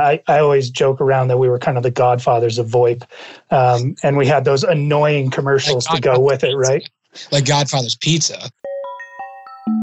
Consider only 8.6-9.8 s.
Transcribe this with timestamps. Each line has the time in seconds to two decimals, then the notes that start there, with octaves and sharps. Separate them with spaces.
8.65 C#5
8.84 B5
9.00 A#6
9.19 G5
9.47 E6
9.67 A3